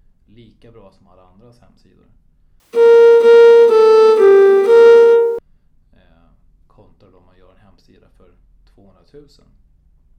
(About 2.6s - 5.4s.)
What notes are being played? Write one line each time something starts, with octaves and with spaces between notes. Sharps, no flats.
A#4
A#4
A4
G4
A#4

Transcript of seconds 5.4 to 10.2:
Eh, kontra om man gör en hemsida för 200 000.